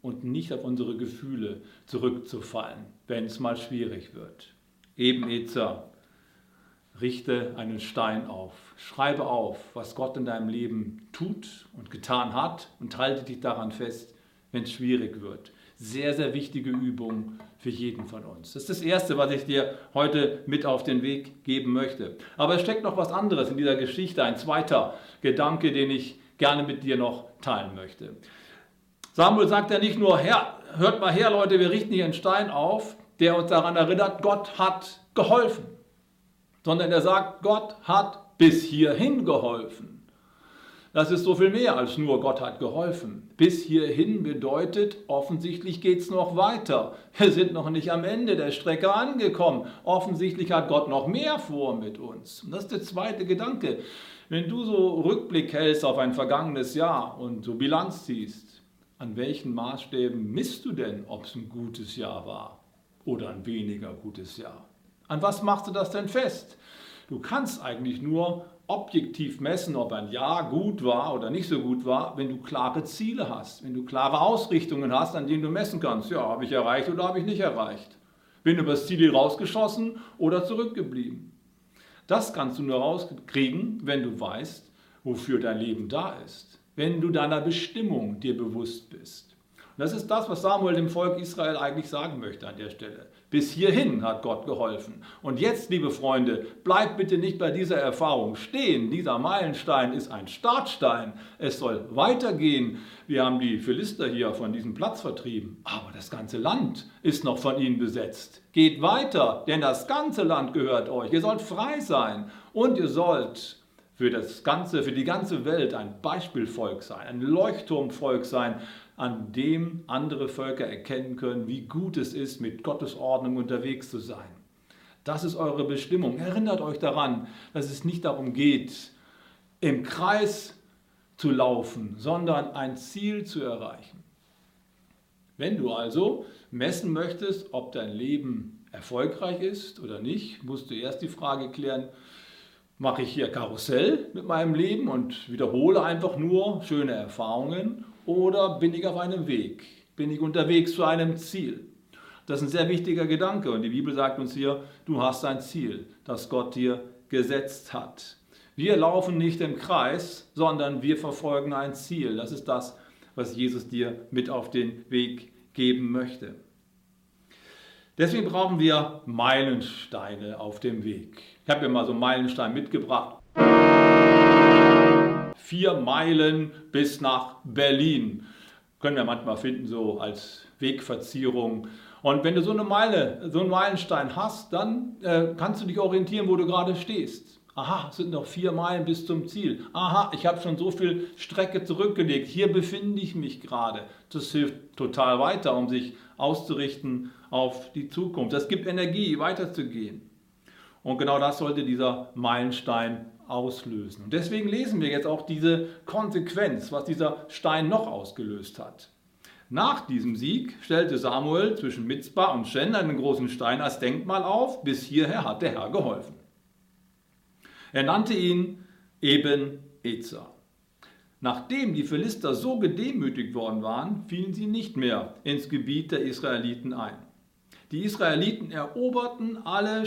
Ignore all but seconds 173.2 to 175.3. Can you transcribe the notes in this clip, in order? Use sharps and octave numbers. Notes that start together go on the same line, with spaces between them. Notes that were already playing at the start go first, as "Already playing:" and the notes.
D3 E3 F#3 A#3 D#4